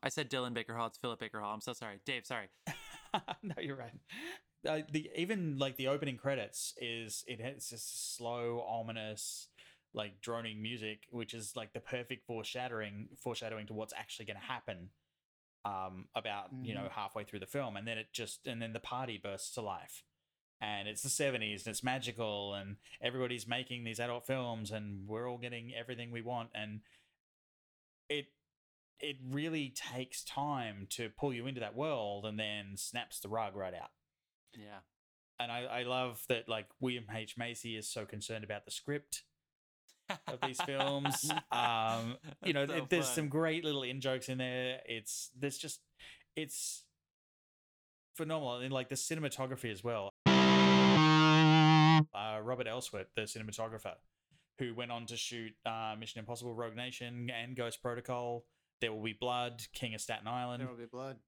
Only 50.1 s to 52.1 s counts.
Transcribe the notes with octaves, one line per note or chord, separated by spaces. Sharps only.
G3 E4
D#3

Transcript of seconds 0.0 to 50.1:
I said Dylan Baker Hall. It's Philip Baker Hall. I'm so sorry, Dave. Sorry. no, you're right. Uh, the even like the opening credits is it has this slow, ominous, like droning music, which is like the perfect foreshadowing foreshadowing to what's actually going to happen. Um, about you know halfway through the film, and then it just and then the party bursts to life, and it's the '70s and it's magical, and everybody's making these adult films, and we're all getting everything we want, and it it really takes time to pull you into that world, and then snaps the rug right out Yeah. and I, I love that like William H Macy is so concerned about the script of these films. um, you know, so there's fun. some great little in jokes in there. It's there's just it's phenomenal, and like the cinematography as well.